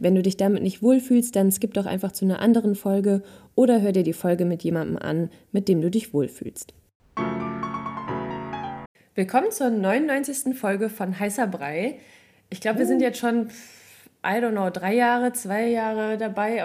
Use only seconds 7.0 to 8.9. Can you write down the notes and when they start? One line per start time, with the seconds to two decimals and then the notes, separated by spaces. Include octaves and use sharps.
7.17 F#2 C#3 F3 A3 C#6
7.40 D6
7.63 C#6
7.74 C#6
7.86 C#6
7.97 C6
8.08 E2 C#3 F#3 A3 B5
8.31 A#5
8.53 G#5
8.63 G5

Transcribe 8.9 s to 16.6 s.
Willkommen zur 99. Folge von Heißer Brei. Ich glaube, wir sind jetzt schon, I don't know, drei Jahre, zwei Jahre dabei.